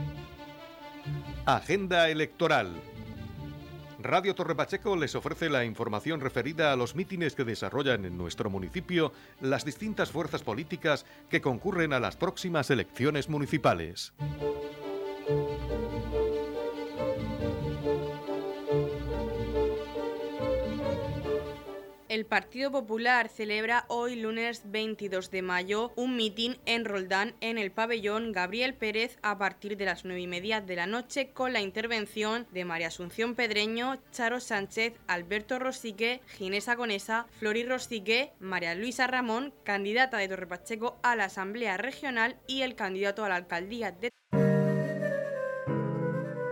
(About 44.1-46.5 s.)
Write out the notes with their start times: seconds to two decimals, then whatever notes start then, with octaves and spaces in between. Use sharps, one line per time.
44.33 D3 G3 A#3 C#4 D#5
45.00 D5
45.10 C#5
45.23 C#5
45.33 C5
45.67 C#3 E3 G#3 B4
45.75 A#4
45.83 G#4
45.92 A4
45.99 B4
46.12 C5
46.23 D5
46.33 B4